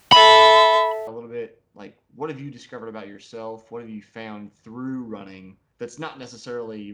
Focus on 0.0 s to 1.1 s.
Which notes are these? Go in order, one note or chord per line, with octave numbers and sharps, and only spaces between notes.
A4 E5 B5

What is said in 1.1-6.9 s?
a little bit, like, what have you discovered about yourself? What have you found through running that's not necessarily